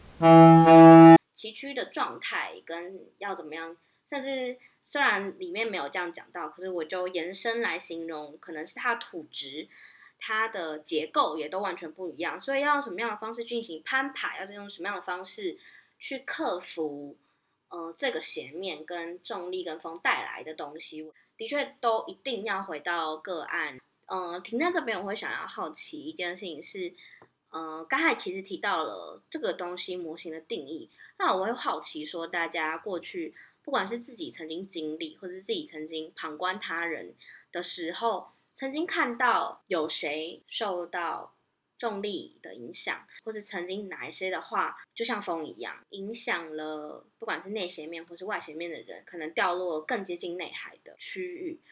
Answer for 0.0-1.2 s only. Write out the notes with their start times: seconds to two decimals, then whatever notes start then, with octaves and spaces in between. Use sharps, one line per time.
0.23 E3
0.67 E3